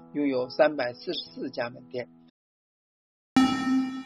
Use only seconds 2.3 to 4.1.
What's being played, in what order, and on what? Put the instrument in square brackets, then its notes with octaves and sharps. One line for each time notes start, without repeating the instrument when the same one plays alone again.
[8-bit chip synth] C4